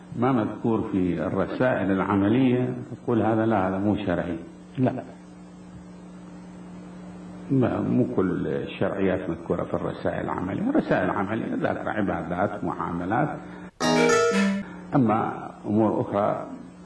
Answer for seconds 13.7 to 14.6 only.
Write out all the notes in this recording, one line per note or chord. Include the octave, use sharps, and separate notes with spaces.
E2 D#4 A#5
A#4
A4 E5
G3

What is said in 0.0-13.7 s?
ما مذكور في الرسائل العملية تقول هذا لا هذا مو شرعي. لا. مو كل الشرعيات مذكورة في الرسائل العملية. الرسائل العملية ذات عبادات معاملات.